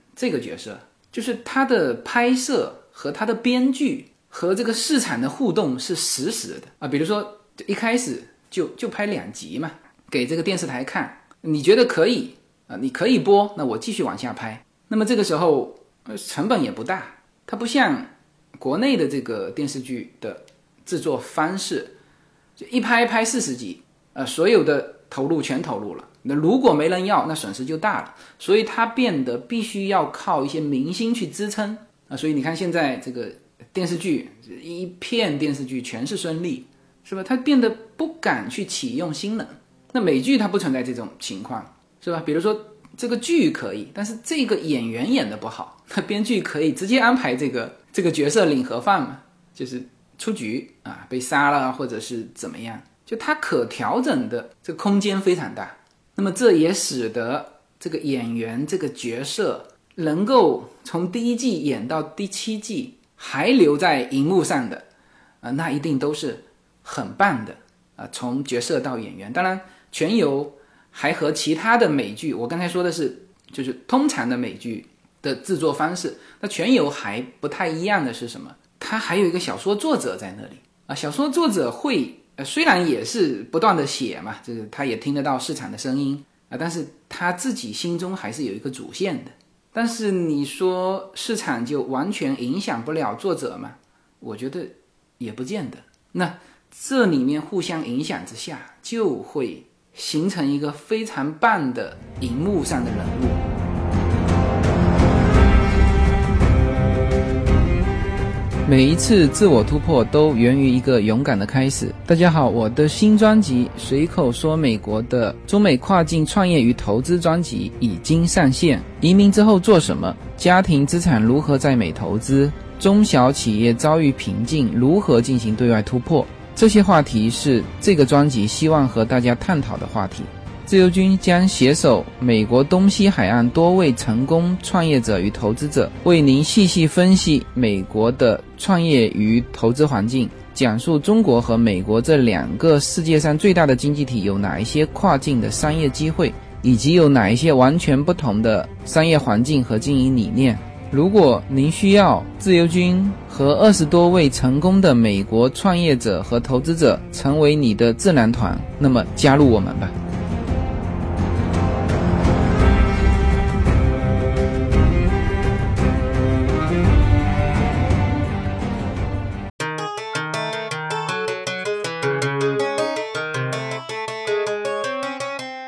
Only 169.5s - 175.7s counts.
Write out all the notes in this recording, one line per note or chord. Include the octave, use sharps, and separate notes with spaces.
D#3
G#4
A3
D#3
A3
D#3
D#3
A4
F#3
F#3
F#3
G#3
E3
C#3
C#3
G#3
C#4
D#4
A3
D#3
C3
A3
E4
A3
A3
G#3
G#3
C#5
C4
C#4
C#4
C4